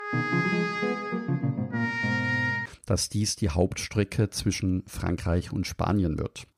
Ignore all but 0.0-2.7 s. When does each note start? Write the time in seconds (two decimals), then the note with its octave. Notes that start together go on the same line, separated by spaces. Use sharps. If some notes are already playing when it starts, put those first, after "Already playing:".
Already playing: G#4
0.13 B2 D#3
0.32 C#3 F3
0.45 F#3
0.52 F3 G#3
0.82 G#3 B3
1.12 F#3 A#3
1.28 C#3 F3
1.43 A#2 C#3
1.57 G#2 B2
1.73 A#2 A#4
2.03 G#2 B2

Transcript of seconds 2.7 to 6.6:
dass dies die Hauptstrecke zwischen Frankreich und Spanien wird.